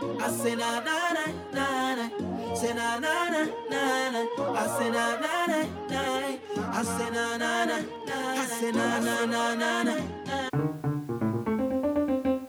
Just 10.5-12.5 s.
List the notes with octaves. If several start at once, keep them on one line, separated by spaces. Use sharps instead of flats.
D3
D#3
D3
A#2
A2
A#2
A3
C4
C4
D4
D4
C4
C4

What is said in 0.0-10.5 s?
I say na na na na na. Say na na na na na. I say na na na na. I say na na na na. I say na na na na na.